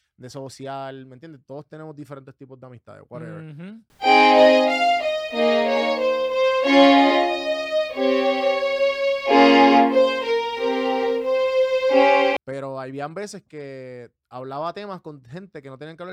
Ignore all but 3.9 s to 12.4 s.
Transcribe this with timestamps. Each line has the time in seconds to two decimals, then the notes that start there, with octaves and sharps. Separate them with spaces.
4.03 C4 D#4 G#4 G5
4.35 D#5
4.68 F5
5.01 D#5
5.34 A#3 D#4 G#4 D#5
5.68 C#5
6.00 C5
6.32 C5
6.65 C#4 F4 G#4 C#5
6.97 D#5
7.96 C4 G4 C#5
9.28 A#3 C#4 F4 G#4
9.92 C5
10.25 A#4
10.58 C4 G4
11.24 C5
11.90 C#4 G4